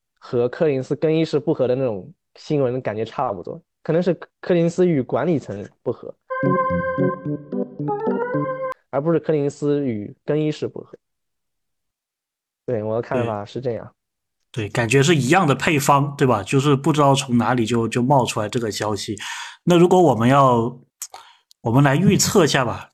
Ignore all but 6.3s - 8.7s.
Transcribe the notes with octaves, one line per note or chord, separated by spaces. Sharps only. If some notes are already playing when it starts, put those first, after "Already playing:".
Already playing: C5
C#3 F#3
F2
C#3 F#3
D3
G3 B3
D3
G#4
A4
G3 B3 A#4
B4
D3 C5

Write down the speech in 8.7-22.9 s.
而不是柯林斯与更衣室不和。对我的看法是这样。对，感觉是一样的配方，对吧？就是不知道从哪里就就冒出来这个消息。那如果我们要，我们来预测一下吧。